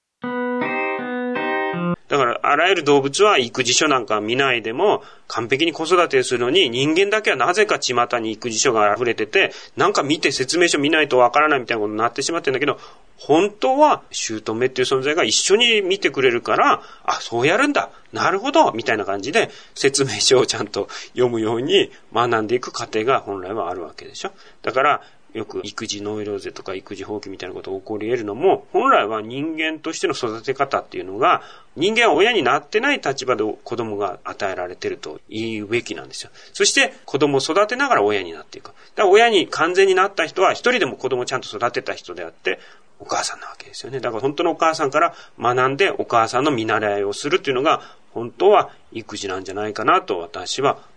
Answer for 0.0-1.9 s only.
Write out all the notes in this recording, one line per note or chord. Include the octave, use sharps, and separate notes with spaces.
B3
D#4 G4 C5
B3
D#4 G4 C5
F3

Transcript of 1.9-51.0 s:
だから、あらゆる動物は育児書なんか見ないでも、完璧に子育てするのに、人間だけはなぜか巷に育児書が溢れてて、なんか見て説明書見ないとわからないみたいなことになってしまってるんだけど、本当は、姑っていう存在が一緒に見てくれるから、あ、そうやるんだ。なるほど。みたいな感じで、説明書をちゃんと読むように学んでいく過程が本来はあるわけでしょ。だから、よく育児ノイローゼとか育児放棄みたいなことが起こり得るのも、本来は人間としての育て方っていうのが、人間は親になってない立場で子供が与えられてると言うべきなんですよ。そして子供を育てながら親になっていく。だから親に完全になった人は一人でも子供をちゃんと育てた人であって、お母さんなわけですよね。だから本当のお母さんから学んでお母さんの見習いをするっていうのが、本当は育児なんじゃないかなと私は